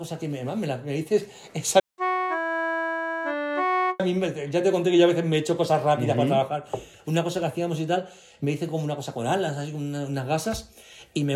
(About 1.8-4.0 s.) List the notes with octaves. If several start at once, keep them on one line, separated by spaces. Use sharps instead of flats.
F#4
E4
D4
F#4